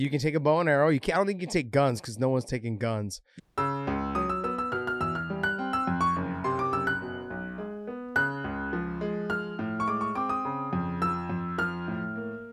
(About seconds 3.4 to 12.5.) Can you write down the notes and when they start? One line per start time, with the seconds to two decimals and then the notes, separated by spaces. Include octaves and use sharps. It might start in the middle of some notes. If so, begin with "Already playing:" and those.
3.58 C#3 E6
3.87 C#2
4.15 F#3 D#6
4.29 E6
4.44 B3 E6
4.58 E6
4.72 B2 F6
4.87 F6
5.01 E2 E6
5.15 F6
5.30 G3
5.43 F#6
5.59 C4
5.73 E6
5.87 F2
6.01 C#6
6.16 F#1
6.44 C3 C6
6.59 D6
6.72 F#1 E6
6.87 F#6
7.02 B2
7.30 B1
7.58 G#3
7.87 B3
8.16 C#3 F#6
8.44 C#2
8.73 F3
9.01 G#3
9.30 F3 F6
9.59 A2
9.80 C#6
9.87 G#3 D6
10.01 C#6
10.15 C4 D6
10.29 D#6
10.45 C#3
10.73 F2
11.02 F3 E6
11.30 F2
11.58 F3 F6
11.88 A2
12.16 A#3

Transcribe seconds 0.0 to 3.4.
You can take a bow and arrow. You can I don't think you can take guns because no one's taking guns.